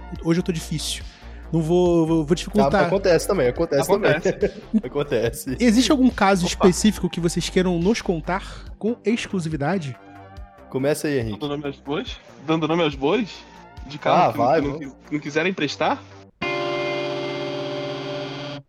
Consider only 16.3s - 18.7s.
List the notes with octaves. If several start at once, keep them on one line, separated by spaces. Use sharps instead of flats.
C#3 G3 D4 F4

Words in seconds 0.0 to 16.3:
Hoje eu tô difícil. Não vou, vou, vou dificultar. Ah, acontece também, acontece, acontece. também. acontece. Existe algum caso Opa. específico que vocês queiram nos contar com exclusividade? Começa aí, Henrique. Dando nome aos bois? Dando nome aos bois? De carro ah, que, vai, que, não, não quiserem emprestar?